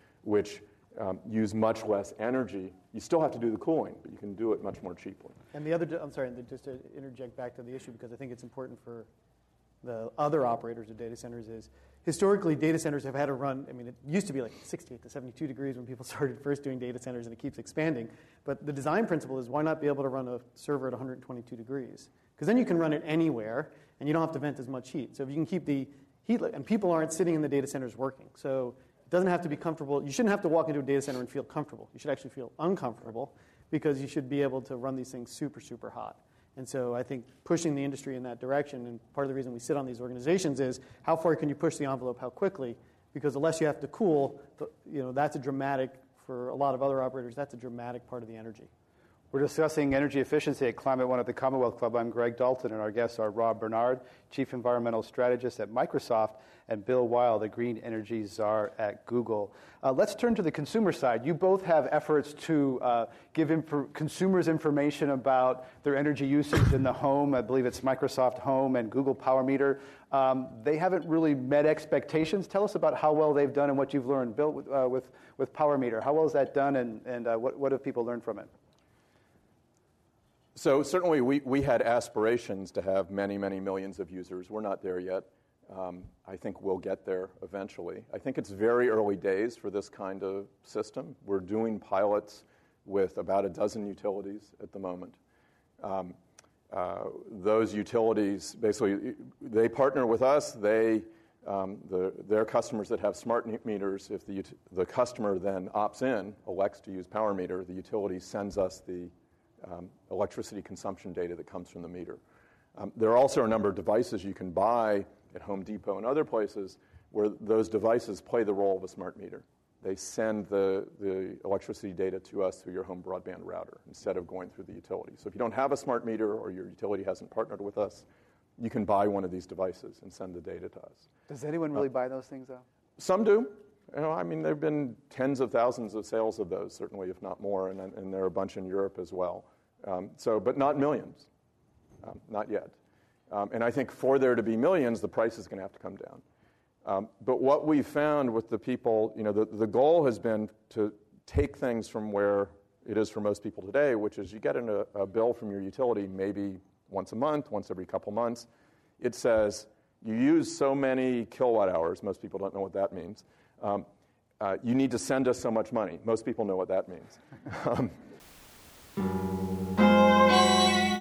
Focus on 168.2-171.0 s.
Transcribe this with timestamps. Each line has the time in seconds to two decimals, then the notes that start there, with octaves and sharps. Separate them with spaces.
168.97 F#2 G3
169.78 G#3 B3 F4 C5
170.29 F#4 B6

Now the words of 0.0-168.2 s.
which um, use much less energy. You still have to do the cooling, but you can do it much more cheaply. And the other, I'm sorry, just to interject back to the issue because I think it's important for the other operators of data centers is historically data centers have had to run i mean it used to be like 68 to 72 degrees when people started first doing data centers and it keeps expanding but the design principle is why not be able to run a server at 122 degrees because then you can run it anywhere and you don't have to vent as much heat so if you can keep the heat and people aren't sitting in the data centers working so it doesn't have to be comfortable you shouldn't have to walk into a data center and feel comfortable you should actually feel uncomfortable because you should be able to run these things super super hot and so I think pushing the industry in that direction, and part of the reason we sit on these organizations is how far can you push the envelope, how quickly? Because unless you have to cool, you know, that's a dramatic, for a lot of other operators, that's a dramatic part of the energy. We're discussing energy efficiency at Climate One at the Commonwealth Club. I'm Greg Dalton, and our guests are Rob Bernard, Chief Environmental Strategist at Microsoft, and Bill Weihl, the Green Energy Czar at Google. Uh, let's turn to the consumer side. You both have efforts to uh, give inf- consumers information about their energy usage in the home. I believe it's Microsoft Hohm and Google Power Meter. Um, they haven't really met expectations. Tell us about how well they've done and what you've learned. Bill, uh, with, with Power Meter, how well is that done, and, and uh, what, what have people learned from it? So certainly we, we had aspirations to have many, many millions of users. We're not there yet. Um, I think we'll get there eventually. I think it's very early days for this kind of system. We're doing pilots with about a dozen utilities at the moment. Um, uh, those utilities basically they partner with us. They um, the, their customers that have smart meters, if the, the customer then opts in, elects to use Power Meter, the utility sends us the um, electricity consumption data that comes from the meter. Um, there are also a number of devices you can buy at Home Depot and other places where those devices play the role of a smart meter. They send the, the electricity data to us through your home broadband router instead of going through the utility. So if you don't have a smart meter or your utility hasn't partnered with us, you can buy one of these devices and send the data to us. Does anyone really uh, buy those things, though? Some do. You know, I mean, there have been tens of thousands of sales of those, certainly, if not more, and, and there are a bunch in Europe as well. Um, so, but not millions, um, not yet. Um, and I think for there to be millions, the price is going to have to come down. Um, but what we found with the people, you know, the, the goal has been to take things from where it is for most people today, which is you get a, a bill from your utility maybe once a month, once every couple months. It says you use so many kilowatt hours. Most people don't know what that means. Um, uh, you need to send us so much money. Most people know what that means. um,